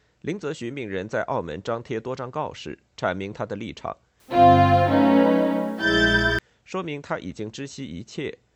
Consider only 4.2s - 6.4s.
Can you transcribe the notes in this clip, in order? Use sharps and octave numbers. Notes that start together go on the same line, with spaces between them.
G1 C4 F4
F#3 A3 C#4 D#4 B4
A#1 G#3 E4 G6 A6